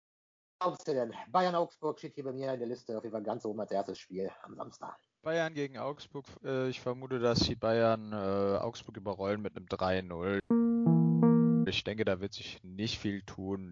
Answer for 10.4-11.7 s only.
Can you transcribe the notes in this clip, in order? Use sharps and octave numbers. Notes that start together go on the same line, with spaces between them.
A#3
E3
A#3